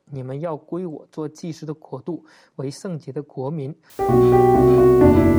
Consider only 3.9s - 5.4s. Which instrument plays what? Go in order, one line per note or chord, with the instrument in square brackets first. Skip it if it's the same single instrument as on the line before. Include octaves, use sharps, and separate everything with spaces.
[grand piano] G4
B1 B2 F#4
G4
C2 B2 F#4
F#4
F#1 E2 B2 D4
E4